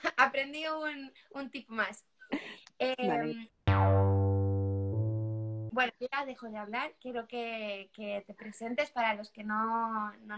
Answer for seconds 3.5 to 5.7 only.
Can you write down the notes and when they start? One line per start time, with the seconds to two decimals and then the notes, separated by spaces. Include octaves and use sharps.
3.67 G2
4.92 A2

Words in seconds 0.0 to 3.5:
aprendí un, un tip más. Eh, Vale.